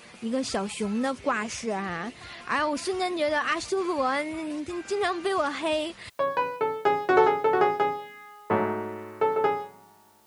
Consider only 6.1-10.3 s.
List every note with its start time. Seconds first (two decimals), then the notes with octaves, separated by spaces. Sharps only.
6.19 C#5
6.37 B4
6.61 A4
6.85 G#4
7.09 F#4
7.17 A4
7.26 G#4
7.44 A4
7.53 F#4
7.61 G#4
7.80 G#4
8.50 G#2 F#3 A3
9.21 A4
9.36 A4
9.44 G#4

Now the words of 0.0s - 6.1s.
一个小熊的挂饰哈、哎，我瞬间觉得啊，修罗你经常被我黑，